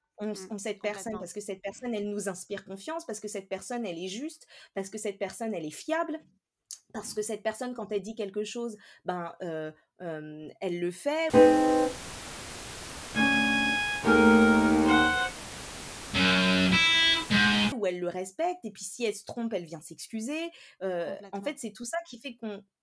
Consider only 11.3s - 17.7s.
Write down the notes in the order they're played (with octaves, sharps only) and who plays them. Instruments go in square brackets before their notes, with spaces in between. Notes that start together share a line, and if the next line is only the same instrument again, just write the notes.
[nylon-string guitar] C4 D#4 G#4 B4 C5
[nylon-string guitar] D2 C#4 [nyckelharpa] G#5
[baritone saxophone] D#2 [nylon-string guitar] D#3 A3 G#4 [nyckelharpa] A#4
[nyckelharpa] C5 F#5
[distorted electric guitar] F#2
E4
G#2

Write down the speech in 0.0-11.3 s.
en, mmh, cette personne, parce que cette personne, elle nous inspire confiance, parce que cette personne, elle est juste, parce que cette personne, elle est fiable, parce que cette personne, quand elle dit quelque chose, ben, euh, euh, elle le fait